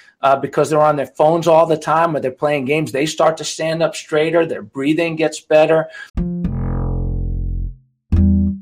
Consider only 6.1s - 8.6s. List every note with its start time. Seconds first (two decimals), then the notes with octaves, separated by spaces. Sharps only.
6.17 F3
6.44 F1
8.12 E2 G3